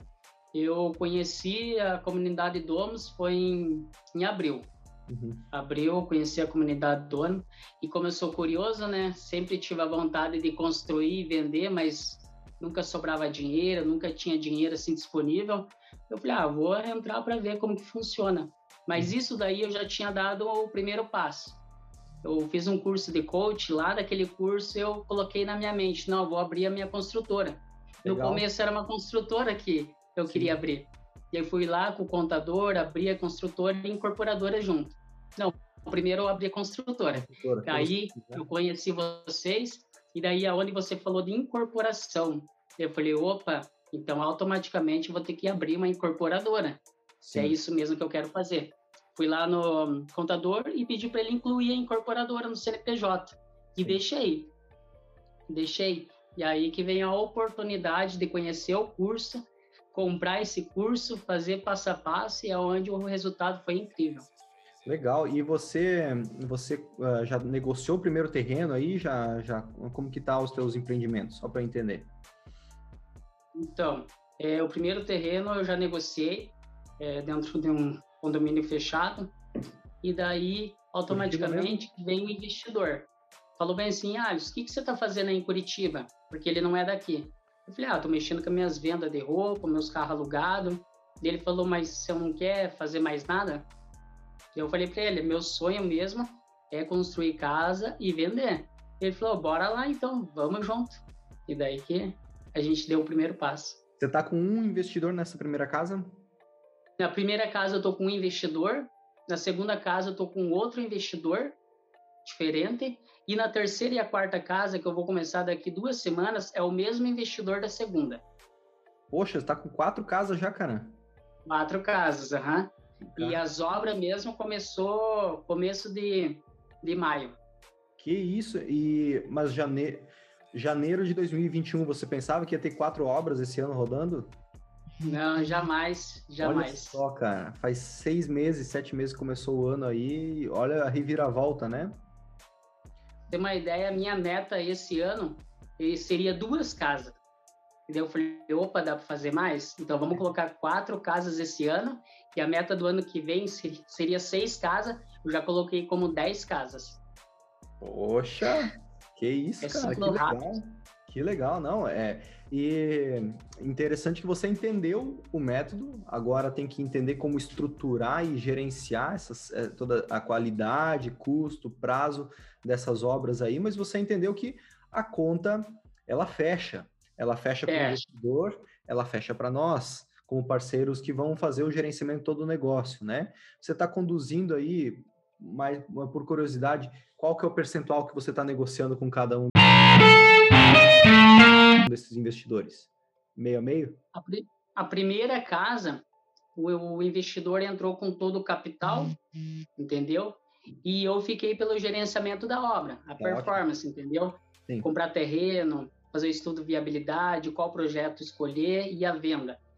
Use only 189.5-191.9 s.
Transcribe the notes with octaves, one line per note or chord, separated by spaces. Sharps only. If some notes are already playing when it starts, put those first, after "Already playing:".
B1 A#5
A4
C3 A4
D#5
A3
A#3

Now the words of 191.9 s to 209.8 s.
desses investidores? Meio a meio? A, a primeira casa, o, o, investidor entrou com todo o capital, uhum. entendeu? E eu fiquei pelo gerenciamento da obra, a é performance, ótimo. entendeu? Sim. Comprar terreno, fazer o estudo de viabilidade, qual projeto escolher e a venda.